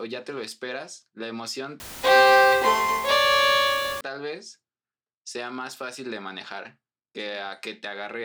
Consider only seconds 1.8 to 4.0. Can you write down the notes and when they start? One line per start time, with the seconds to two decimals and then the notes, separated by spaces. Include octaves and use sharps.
2.03 G4 C5
2.63 A3 C6
3.04 C#5 D5